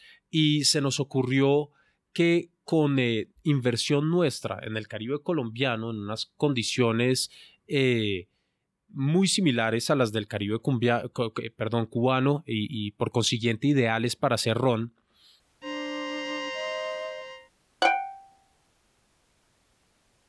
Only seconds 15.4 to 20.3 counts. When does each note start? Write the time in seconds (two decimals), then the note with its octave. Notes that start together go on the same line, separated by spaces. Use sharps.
15.63 D4 C5 A#5 C6
16.54 D#5
17.82 F#5 G5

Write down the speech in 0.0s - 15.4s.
y se nos ocurrió que con eh, inversión nuestra en el Caribe colombiano, en unas condiciones eh, muy similares a las del Caribe cubano y, por consiguiente ideales para hacer ron,